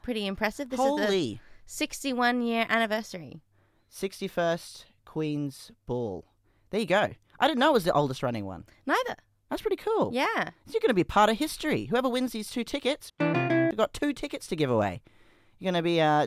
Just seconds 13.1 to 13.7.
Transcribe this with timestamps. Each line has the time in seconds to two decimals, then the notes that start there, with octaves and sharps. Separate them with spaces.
13.20 E3 D4
13.34 C3 F4
13.50 C3 E4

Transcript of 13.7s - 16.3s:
we've got two tickets to give away. You're going to be uh,